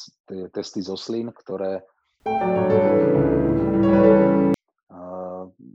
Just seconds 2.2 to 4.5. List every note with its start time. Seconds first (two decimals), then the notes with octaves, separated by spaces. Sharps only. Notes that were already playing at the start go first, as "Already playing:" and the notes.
2.26 A3 G5
2.41 F#3 D5
2.55 G2 C#5
2.70 G2 A4
2.85 E3 B4
3.00 C#3
3.15 C#2
3.30 A3
3.44 A2
3.59 G3
3.74 A2
3.83 C#5
3.89 G3 B4
4.03 E3 A4
4.18 C#3